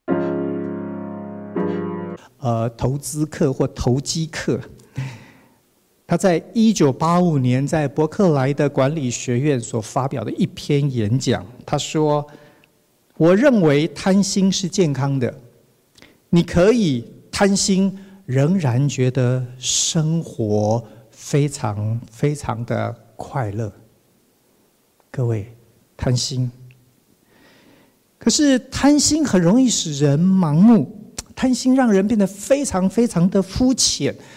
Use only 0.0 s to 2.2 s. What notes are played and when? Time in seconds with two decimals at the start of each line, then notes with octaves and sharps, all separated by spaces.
0.08 G#2 F3 G#3 C#4 F4
1.55 G2 F3 G#3